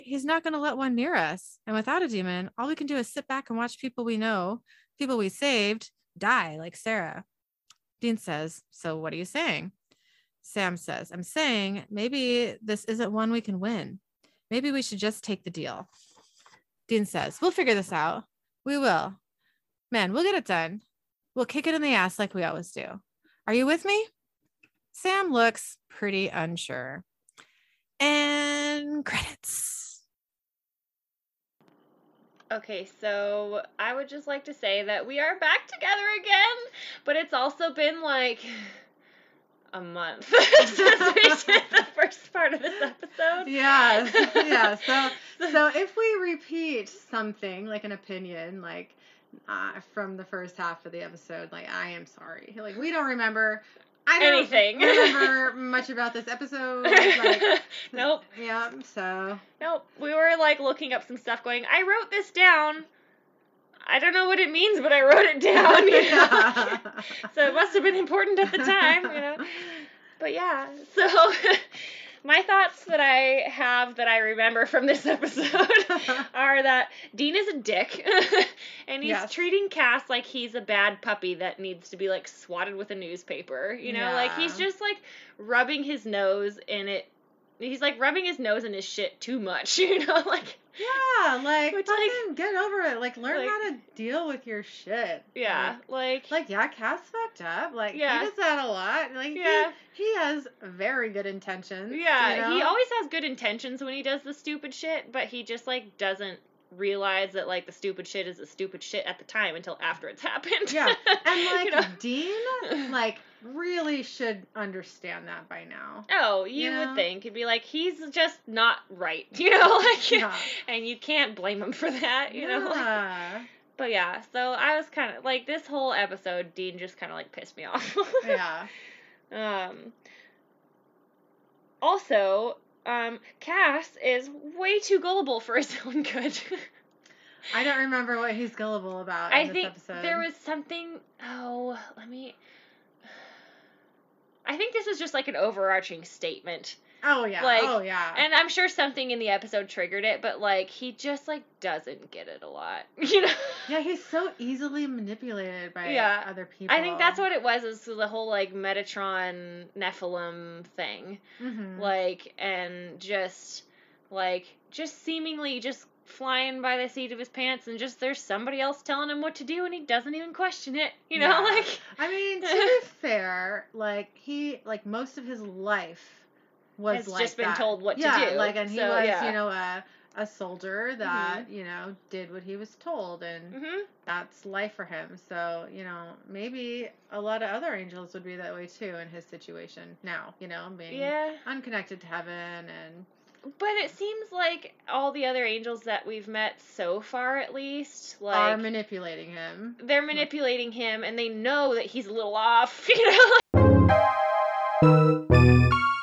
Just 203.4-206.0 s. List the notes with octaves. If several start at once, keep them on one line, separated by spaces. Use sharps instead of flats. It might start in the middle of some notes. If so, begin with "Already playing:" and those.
F2 G#2 C#4 C5
D#5 E5 G5 G#5 C6
D#3 B4 E6
E2 B2 D6 A6 D#7
C#6 F6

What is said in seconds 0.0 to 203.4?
He's not going to let one near us. And without a demon, all we can do is sit back and watch people we know, people we saved, die like Sarah. Dean says, So what are you saying? Sam says, I'm saying maybe this isn't one we can win. Maybe we should just take the deal. Dean says, We'll figure this out. We will. Man, we'll get it done. We'll kick it in the ass like we always do. Are you with me? Sam looks pretty unsure. And credits. Okay, so I would just like to say that we are back together again, but it's also been like a month since we did the first part of this episode. Yeah, yeah. So, so if we repeat something like an opinion, like uh, from the first half of the episode, like I am sorry. Like we don't remember I don't anything. remember much about this episode. Like, nope. Yeah. So. Nope. We were like looking up some stuff, going. I wrote this down. I don't know what it means, but I wrote it down. You know? so it must have been important at the time, you know. But yeah, so my thoughts that I have that I remember from this episode are that Dean is a dick and he's yes. treating Cass like he's a bad puppy that needs to be like swatted with a newspaper. You know, yeah. like he's just like rubbing his nose in it. He's like rubbing his nose in his shit too much, you know, like yeah, like Which, fucking like, get over it. Like learn like, how to deal with your shit. Yeah, like like, yeah, Cass fucked up. Like yeah. he does that a lot. Like yeah. he, he has very good intentions. Yeah, you know? he always has good intentions when he does the stupid shit, but he just like doesn't realize that like the stupid shit is the stupid shit at the time until after it's happened. Yeah. And like you know? Dean like really should understand that by now. Oh, you, you know? would think. It'd be like he's just not right, you know, like yeah. and you can't blame him for that, you yeah. know. Like, but yeah, so I was kind of like this whole episode Dean just kind of like pissed me off. yeah. Um also, um, Cass is way too gullible for his own good. I don't remember what he's gullible about. I think episode. there was something. Oh, let me. I think this is just like an overarching statement Oh yeah. Like, oh yeah. And I'm sure something in the episode triggered it, but like he just like doesn't get it a lot. You know? Yeah, he's so easily manipulated by yeah. other people. I think that's what it was, is the whole like Metatron Nephilim thing. Mm-hmm. Like and just like just seemingly just flying by the seat of his pants and just there's somebody else telling him what to do and he doesn't even question it you know yeah. like i mean to be fair like he like most of his life was has like just been that. told what yeah, to do. Like, and he so, was, yeah. you know, a a soldier that mm-hmm. you know did what he was told, and mm-hmm. that's life for him. So you know, maybe a lot of other angels would be that way too in his situation now. You know, being yeah. unconnected to heaven and but it seems like all the other angels that we've met so far, at least, like are manipulating him. They're manipulating him, and they know that he's a little off, you know.